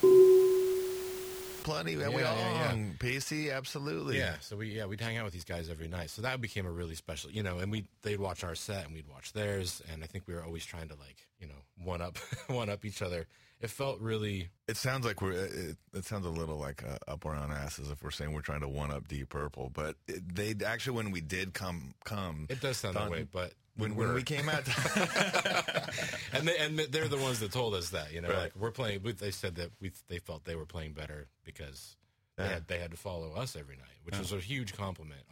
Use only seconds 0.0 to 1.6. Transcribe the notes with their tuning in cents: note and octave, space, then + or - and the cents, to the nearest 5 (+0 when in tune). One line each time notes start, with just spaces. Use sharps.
F#4 +15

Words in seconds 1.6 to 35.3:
plenty. Yeah, we all yeah, yeah. Paicey, absolutely. Yeah, so we yeah we'd hang out with these guys every night. So that became a really special, you know. And we they'd watch our set and we'd watch theirs, and I think we were always trying to like you know one up one up each other. It felt really It sounds like we're. It, it sounds a little like uh, up our own asses if we're saying we're trying to one up Deep Purple, but they actually when we did come come, it does sound that way, but when when we came out. and they and they're the ones that told us that you know Right. like we're playing. They said that we they felt they were playing better because they Yeah. had they had to follow us every night, which was a huge compliment.